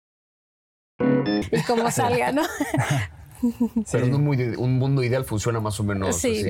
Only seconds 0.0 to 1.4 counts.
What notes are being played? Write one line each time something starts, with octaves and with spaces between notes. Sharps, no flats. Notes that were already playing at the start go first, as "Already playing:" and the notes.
D1 C#3 F#3 B4
G#2 G#3 C#4 A6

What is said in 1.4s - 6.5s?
y como salga, ¿no? Pero en un, muy- un mundo ideal funciona más o menos Sí, así.